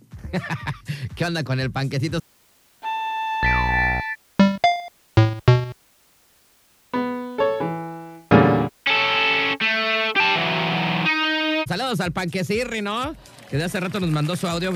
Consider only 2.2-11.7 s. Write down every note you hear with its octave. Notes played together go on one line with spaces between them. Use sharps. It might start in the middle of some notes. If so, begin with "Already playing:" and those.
A5
B1 A6 B6 D7
G3
F5
A2
B2
B3
A4 C#5
E3
E2 A#2 D3 G3 A#3 C#4
C#4 A4
A3
G4 A5
E3 F#3
D#4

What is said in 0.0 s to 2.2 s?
¿Qué onda con el panquecito?